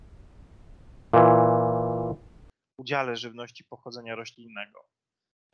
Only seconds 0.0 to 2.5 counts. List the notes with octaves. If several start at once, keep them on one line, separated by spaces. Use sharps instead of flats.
A#2 E3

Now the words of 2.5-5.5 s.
udziale żywności pochodzenia roślinnego.